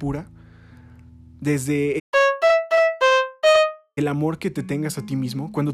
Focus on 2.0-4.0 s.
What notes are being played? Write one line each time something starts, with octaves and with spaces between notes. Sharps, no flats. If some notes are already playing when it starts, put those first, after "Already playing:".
C#5
E5
E5
C5
D#5